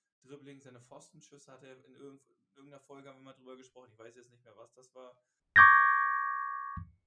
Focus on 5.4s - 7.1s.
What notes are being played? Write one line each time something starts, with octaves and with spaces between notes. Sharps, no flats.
C#6 D6 G6 G#6 A#6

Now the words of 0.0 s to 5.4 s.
Dribbling, seine Pfostenschüsse hat er in irgendeiner Folge haben wir mal drüber gesprochen. Ich weiß jetzt nicht mehr, was das war,